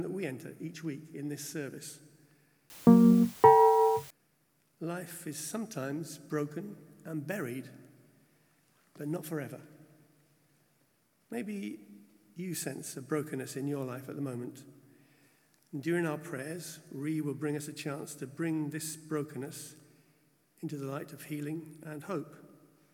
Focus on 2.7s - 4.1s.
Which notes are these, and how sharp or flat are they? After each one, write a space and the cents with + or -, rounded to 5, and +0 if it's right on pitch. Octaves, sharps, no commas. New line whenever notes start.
F#3 +0 A#3 +0
A4 +15 G5 +0 A#5 +45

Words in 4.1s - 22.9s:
Life is sometimes broken and buried, but not forever. Maybe you sense a brokenness in your life at the moment. And during our prayers, Ree will bring us a chance to bring this brokenness into the light of healing and hope,